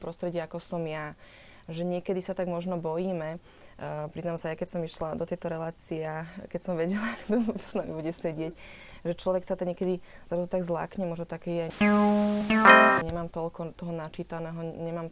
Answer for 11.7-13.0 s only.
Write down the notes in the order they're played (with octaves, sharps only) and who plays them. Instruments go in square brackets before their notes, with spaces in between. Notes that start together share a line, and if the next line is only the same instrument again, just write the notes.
[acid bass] G#3
A3
[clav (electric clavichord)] G3 C4 D#5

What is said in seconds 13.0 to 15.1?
nemám toľko toho načítaného, nemám